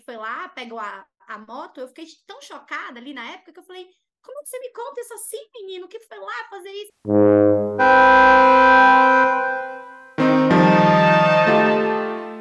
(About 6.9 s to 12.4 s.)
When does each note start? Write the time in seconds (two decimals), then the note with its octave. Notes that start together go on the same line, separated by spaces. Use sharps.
7.07 G#2
7.79 C4 B4 C5 G5
10.18 D#3 C4 D#4
10.50 D#3 F3 G3 D#4 D#5 A5
11.47 A3 F4 G4